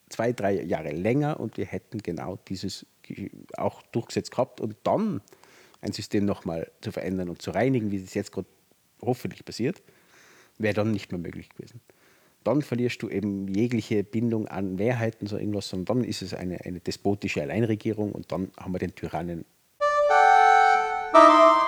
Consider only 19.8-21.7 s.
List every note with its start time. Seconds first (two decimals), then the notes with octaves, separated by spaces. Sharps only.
19.81 D5
20.10 A4 F#5 G5
21.14 D#4 E4 D#5 E5 D6 E6
21.29 C6